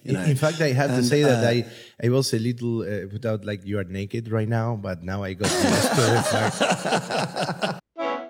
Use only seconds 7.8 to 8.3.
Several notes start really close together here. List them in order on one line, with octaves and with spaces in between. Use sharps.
E4 C#4 B3